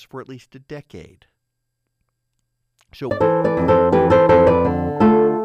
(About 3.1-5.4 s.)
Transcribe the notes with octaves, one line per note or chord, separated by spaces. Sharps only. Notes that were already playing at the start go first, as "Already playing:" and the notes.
D5
E3 A4 C5
B4 D5
F2
A4 C5
E3 G4 B4
A4 C5
F2 A4 C5
B4 D5
D3
A3 F4 A4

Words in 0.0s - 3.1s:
for at least a decade. So